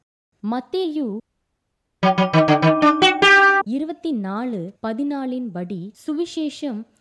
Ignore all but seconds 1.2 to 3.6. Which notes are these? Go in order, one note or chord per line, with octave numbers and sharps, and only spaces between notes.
F#3
F#3
D#3
D3
D#3
D4
F#4
G4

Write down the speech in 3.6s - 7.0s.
இருபத்தி நாலு பதினாலின் படி சுவிசேஷம்